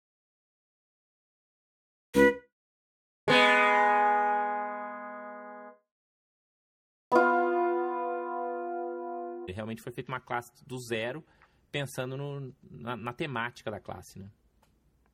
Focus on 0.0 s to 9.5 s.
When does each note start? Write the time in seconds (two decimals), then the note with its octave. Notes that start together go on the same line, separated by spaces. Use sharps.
2.15 C#2 B4
3.28 G#3 B3
7.12 B3 F4